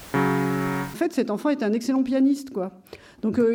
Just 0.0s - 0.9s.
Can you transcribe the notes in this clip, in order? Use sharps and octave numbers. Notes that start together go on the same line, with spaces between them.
C#3 F#3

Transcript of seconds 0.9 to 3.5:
fait, cet enfant est un excellent pianiste, quoi. Donc euh,